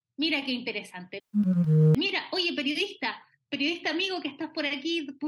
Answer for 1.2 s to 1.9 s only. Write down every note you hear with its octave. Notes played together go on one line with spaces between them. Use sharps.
G#3
F#3
F3
D#3